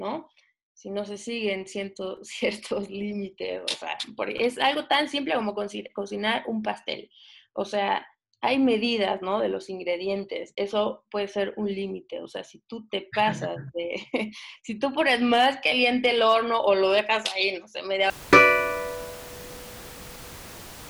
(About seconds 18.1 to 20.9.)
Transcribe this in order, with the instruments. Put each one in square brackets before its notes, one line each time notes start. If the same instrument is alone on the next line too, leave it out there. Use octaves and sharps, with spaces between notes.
[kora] B4 D5 E5